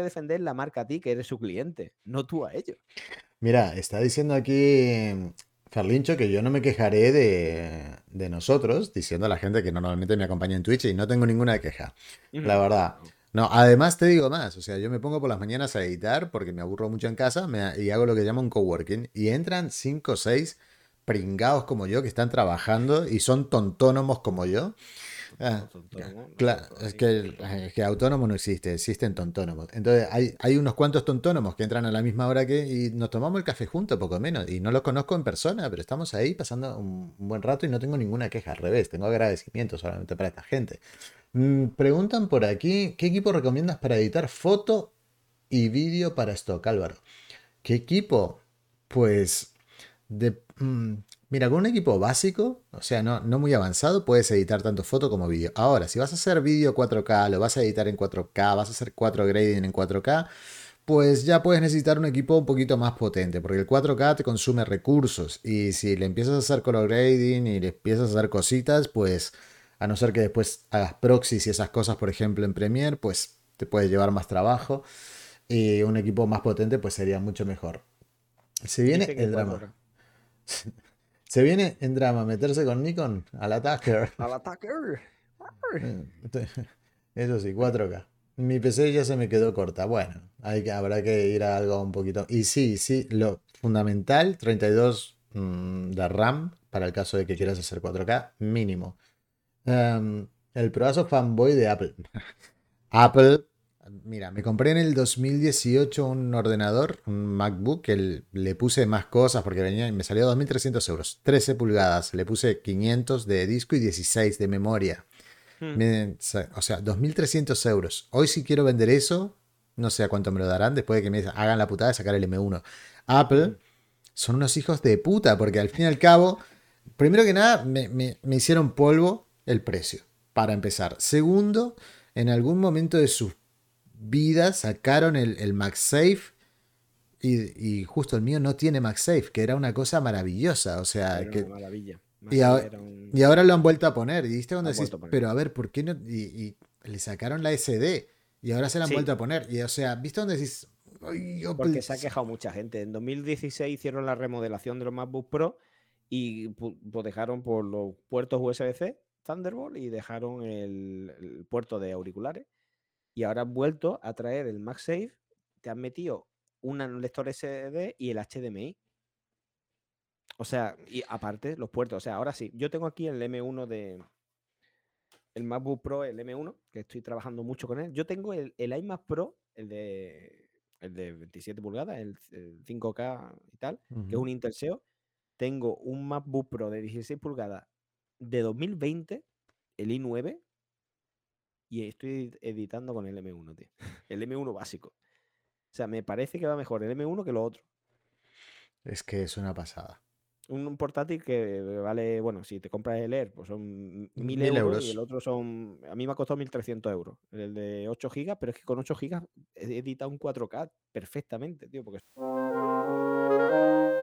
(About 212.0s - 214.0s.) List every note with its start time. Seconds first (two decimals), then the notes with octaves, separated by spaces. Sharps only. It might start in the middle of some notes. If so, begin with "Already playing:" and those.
212.18 C3 C4
212.35 C5
212.51 C3 C4 A#4
212.62 G#4
212.67 A#4
212.84 C#3 C#4
213.30 G#4
213.39 A#4
213.49 D#3 D#4 C5